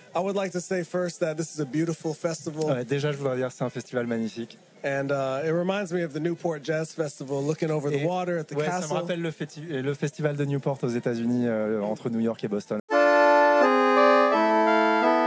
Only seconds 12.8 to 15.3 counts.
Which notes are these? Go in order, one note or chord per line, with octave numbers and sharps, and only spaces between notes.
D4 F4 A4 A5
C4 G#4
D5
A3 E4 A4 E5
F5
B3 E4 A4 E5